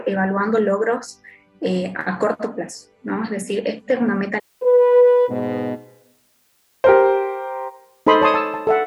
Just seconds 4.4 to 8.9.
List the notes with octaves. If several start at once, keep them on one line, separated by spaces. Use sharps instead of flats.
B4
G#2 B2
G4 A#4 C5
D#4 A4 C5 B5 C6 D#6
C#5 A5 C6 D#6
A5 E6
A5
A4 E5 F#5